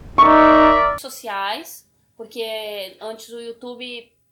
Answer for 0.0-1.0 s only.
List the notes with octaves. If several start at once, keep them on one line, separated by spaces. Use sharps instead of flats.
D#4 A#4 D5 E5 C#6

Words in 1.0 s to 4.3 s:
sociais, porque antes o YouTube